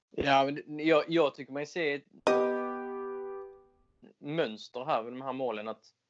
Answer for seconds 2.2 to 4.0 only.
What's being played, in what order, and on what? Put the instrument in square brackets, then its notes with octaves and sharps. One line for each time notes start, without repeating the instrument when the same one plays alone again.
[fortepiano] B3 G4 [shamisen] D#5